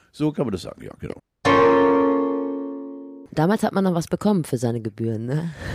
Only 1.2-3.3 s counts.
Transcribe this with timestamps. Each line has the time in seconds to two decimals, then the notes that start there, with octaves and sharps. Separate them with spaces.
1.45 A#3 C#4 F4 A4 C5